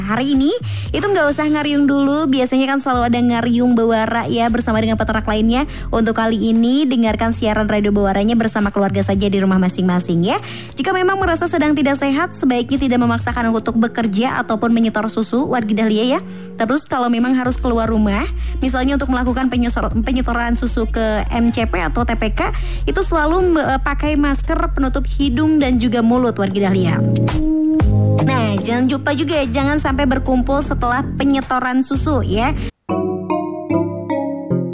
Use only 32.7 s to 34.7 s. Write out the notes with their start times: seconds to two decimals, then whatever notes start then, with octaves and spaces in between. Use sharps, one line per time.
32.89 G2 D#3 F#3 E4 F#4
33.30 D#4 F4
33.70 G#2 F3 D4 E4
34.10 C#4 D#4
34.50 C3 F3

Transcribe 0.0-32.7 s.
hari ini itu nggak usah ngariung dulu. Biasanya kan selalu ada ngariung Bewara ya bersama dengan peternak lainnya. Untuk kali ini dengarkan siaran radio Bewaranya bersama keluarga saja di rumah masing-masing ya. Jika memang merasa sedang tidak sehat, sebaiknya tidak memaksakan untuk bekerja ataupun menyetor susu warga Dahlia ya. Terus kalau memang harus keluar rumah, misalnya untuk melakukan penyetoran susu ke MCP atau TPK, itu selalu uh, pakai masker penutup hidung dan juga mulut warga Dahlia. Nah, jangan lupa juga ya, jangan sampai berkumpul setelah penyetoran susu ya.